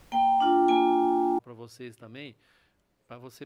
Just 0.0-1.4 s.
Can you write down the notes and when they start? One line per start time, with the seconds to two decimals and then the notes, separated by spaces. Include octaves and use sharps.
0.12 A#3 G5
0.40 D4 F4
0.68 A#3 G#5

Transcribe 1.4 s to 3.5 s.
para vocês também, para você